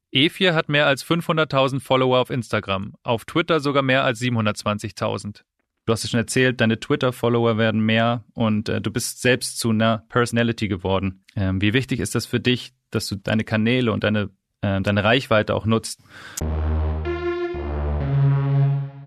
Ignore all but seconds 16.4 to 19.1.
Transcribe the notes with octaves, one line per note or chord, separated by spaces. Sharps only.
D#2
F4
D2
C#3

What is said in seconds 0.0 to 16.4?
E4 hat mehr als 500.000 Follower auf Instagram, auf Twitter sogar mehr als 720.000. Du hast es schon erzählt, deine Twitter-Follower werden mehr und äh, du bist selbst zu einer Personality geworden. Ähm, wie wichtig ist das für dich, dass du deine Kanäle und deine, äh, deine Reichweite auch nutzt,